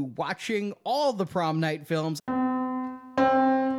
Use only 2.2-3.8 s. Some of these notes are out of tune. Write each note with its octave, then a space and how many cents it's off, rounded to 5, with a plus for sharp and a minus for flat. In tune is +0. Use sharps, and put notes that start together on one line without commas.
C4 -40
C4 +15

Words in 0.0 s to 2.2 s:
watching all the prom night films.